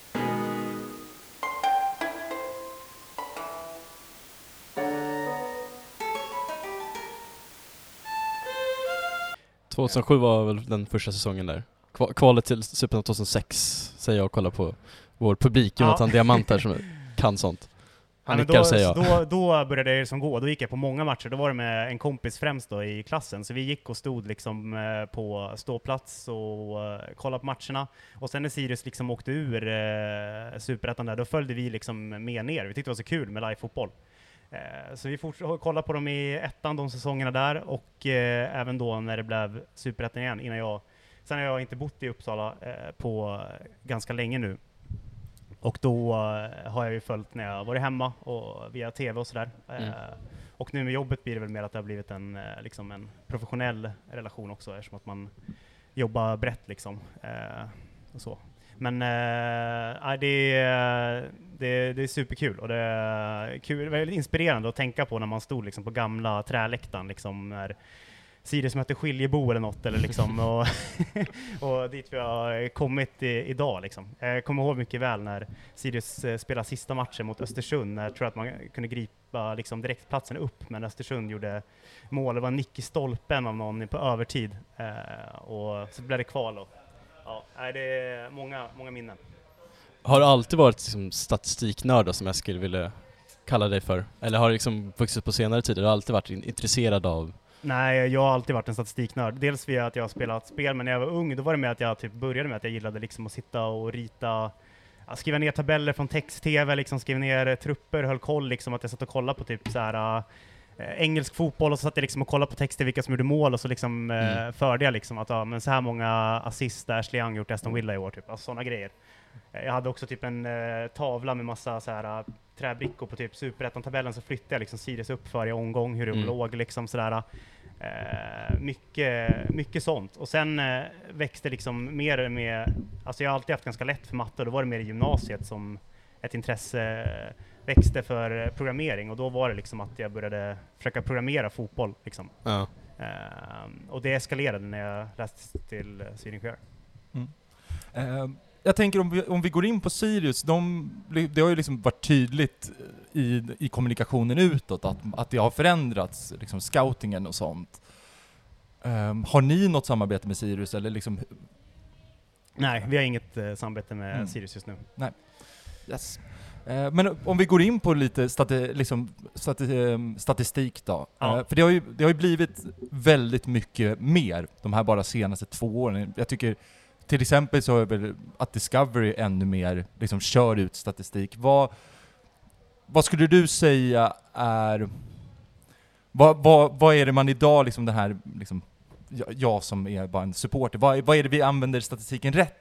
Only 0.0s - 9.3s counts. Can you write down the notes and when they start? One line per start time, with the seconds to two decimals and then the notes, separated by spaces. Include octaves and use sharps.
0.15 B2 D#3 G#3 B3 A#4 B4
1.43 C6
1.64 G5
2.01 E4
2.31 C5
3.18 B5
3.37 E3
4.77 D3 C#5 D5 F#5 A#5
5.26 B3
6.00 A4
6.15 C#5
6.32 B5
6.48 D#4
6.63 G4
6.80 A5
6.95 A#4
8.05 A5
8.45 C5
8.88 F5